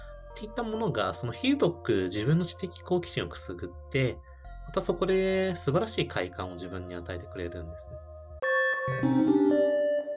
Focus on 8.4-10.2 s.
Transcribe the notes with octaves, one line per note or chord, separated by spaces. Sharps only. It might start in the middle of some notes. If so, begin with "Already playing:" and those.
C5 C#6 A6
C3 C5
C4 C#4 D#4
C#4 D4 G4
D5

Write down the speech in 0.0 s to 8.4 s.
っていったものが、そのひどく自分の知的好奇心をくすぐって、またそこで素晴らしい快感を自分に与えてくれるんですね。